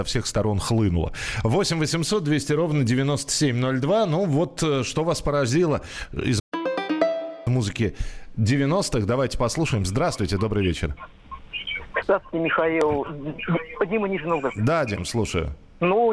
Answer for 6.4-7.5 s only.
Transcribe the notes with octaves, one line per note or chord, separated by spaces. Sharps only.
E4
C5
G4
D#4
E5